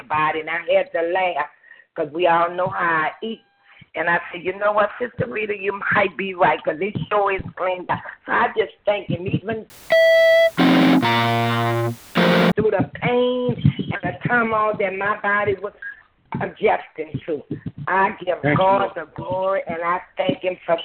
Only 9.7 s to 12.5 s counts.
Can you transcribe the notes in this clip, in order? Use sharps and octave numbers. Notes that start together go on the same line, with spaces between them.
E5
F3 C4 C#4 D#4
A#2 A#5
F3 F#3 A3 A#4 C5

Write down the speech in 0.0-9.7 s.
body, and I had to laugh because we all know how I eat. And I said, you know what, Sister Rita, you might be right because this sure is cleaned out. So I just thank Him, even